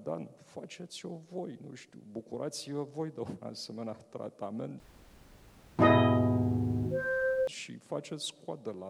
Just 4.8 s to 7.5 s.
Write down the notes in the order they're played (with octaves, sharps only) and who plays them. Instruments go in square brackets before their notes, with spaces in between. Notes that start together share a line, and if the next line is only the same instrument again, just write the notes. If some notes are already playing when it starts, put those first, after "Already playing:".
[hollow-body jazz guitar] D#2 G#2 B2 [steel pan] E4 D#5
[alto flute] C5